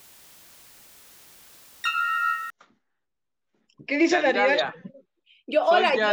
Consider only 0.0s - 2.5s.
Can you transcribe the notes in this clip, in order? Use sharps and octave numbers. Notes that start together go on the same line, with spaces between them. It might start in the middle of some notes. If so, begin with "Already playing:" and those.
E6 F6 A#6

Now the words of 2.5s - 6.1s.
¿Qué dice? Dalia. Yo, Soy hola, Yadi.